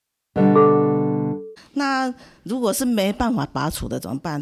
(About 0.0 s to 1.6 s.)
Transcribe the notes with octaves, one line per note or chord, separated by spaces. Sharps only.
B2 D3 G3
A4